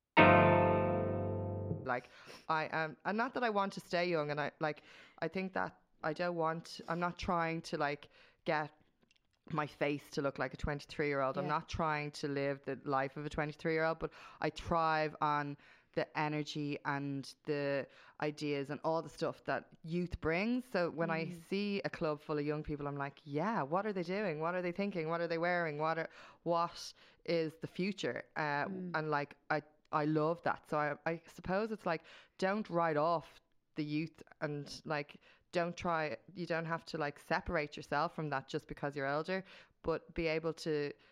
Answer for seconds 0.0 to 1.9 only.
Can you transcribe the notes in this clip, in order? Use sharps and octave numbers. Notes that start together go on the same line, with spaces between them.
G1 F3 A3 D#4 A4 A#5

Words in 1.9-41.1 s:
Like I am and not that I want to stay young and I like I think that I don't want I'm not trying to like get my face to look like a 23 year old. I'm not trying to live the life of a 23 year old, but I thrive on the energy and the ideas and all the stuff that youth brings. So when I see a club full of young people, I'm like, yeah, what are they doing? What are they thinking? What are they wearing? What are, what is the future? Uh, And like, I, I love that. So I, I suppose it's like, don't write off the youth and like don't try you don't have to like separate yourself from that just because you're older but be able to